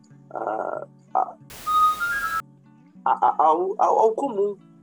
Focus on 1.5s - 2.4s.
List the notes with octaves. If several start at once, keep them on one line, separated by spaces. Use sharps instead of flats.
D#6
F6
G#6
E6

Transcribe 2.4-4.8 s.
a, ao, ao, comum,